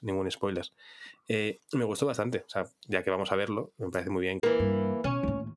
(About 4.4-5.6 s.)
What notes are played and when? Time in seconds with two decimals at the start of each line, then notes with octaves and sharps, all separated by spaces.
4.43 E3 A#3
4.59 G2
5.04 B2 C#4
5.23 D#2 A2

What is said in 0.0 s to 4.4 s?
ningún spoiler. Eh, me gustó bastante, o sea, ya que vamos a verlo, me parece muy bien